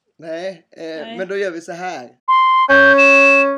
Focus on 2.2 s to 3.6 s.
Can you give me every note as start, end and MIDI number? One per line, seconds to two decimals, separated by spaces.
2.28 2.67 84
2.69 3.55 61
2.69 2.93 91
2.98 3.41 100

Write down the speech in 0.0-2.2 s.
Eh, Nej. men då gör vi så här.